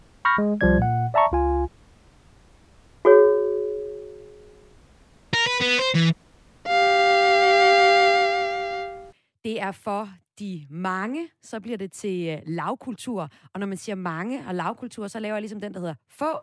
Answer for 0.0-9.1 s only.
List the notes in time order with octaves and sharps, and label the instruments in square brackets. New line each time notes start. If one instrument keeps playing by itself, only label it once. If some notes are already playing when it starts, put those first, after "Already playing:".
[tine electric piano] B5 C#6 F6 G6 A#6
G#3
C2 F3 G3 D5 G#6
A#2 F#5
D5 E5 A5 A#5 C#6
C#2 F4 G#5
[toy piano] F#4 G#4 C#5
[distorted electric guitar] A#4
B4
B3
C5
E3
[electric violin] G4 F5